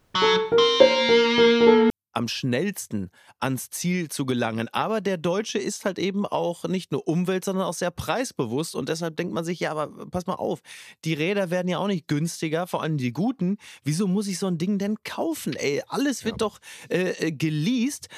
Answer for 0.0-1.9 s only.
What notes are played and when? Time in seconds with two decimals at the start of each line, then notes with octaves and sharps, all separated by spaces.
0.15 F#3
0.22 A4
0.52 A#4
0.58 C4
0.80 A#3 C5
1.09 A#4
1.38 A#4
1.61 A#4
1.67 A4